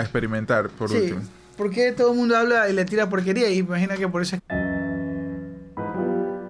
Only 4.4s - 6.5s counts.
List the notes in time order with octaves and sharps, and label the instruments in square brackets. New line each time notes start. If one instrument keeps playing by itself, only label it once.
[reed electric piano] C#2 F#3 A6 [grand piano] F#2 D#5 E5 [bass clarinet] E3
[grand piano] G#2 E3 B4 [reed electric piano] B5
[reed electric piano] F#3 F4 [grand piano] G3 B3 [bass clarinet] G4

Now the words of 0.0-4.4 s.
experimentar, por sí, último. porque todo el mundo habla y le tira porquería y imagina que por eso es